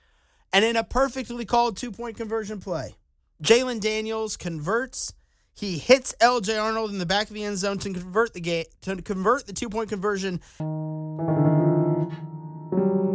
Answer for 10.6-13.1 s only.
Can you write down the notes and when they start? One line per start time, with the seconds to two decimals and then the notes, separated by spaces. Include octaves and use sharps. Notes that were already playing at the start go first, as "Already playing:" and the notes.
Already playing: D#3
11.19 E3
11.28 D#3
11.36 D3
11.45 D#3
11.59 F3
12.72 F#3
12.77 G3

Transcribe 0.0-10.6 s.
And in a perfectly called two point conversion play, Jalon Daniels converts he hits LJ Arnold in the back of the end zone to convert the game to convert the two-point conversion